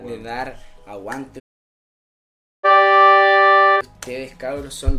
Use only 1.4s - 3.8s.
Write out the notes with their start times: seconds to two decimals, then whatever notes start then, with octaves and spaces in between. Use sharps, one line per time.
2.64 G4 D5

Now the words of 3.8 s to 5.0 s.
a ustedes, cabros. Son